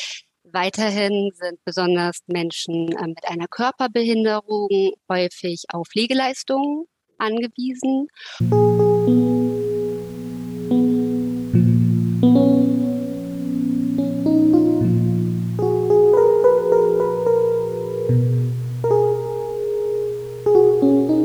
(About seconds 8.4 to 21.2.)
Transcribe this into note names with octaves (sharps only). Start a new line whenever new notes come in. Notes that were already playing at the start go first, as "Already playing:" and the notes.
Already playing: A#2 F3
G#4
G#4
B3
B3
A#2 F3
B3
C#4
C#4
D#4
F4
A#2 F3
G#4
F#4
G#4
B4
A#4
B4
A#4
B4
A#4
B2
A#4
G#4
G#4
F#4
C#4
D#4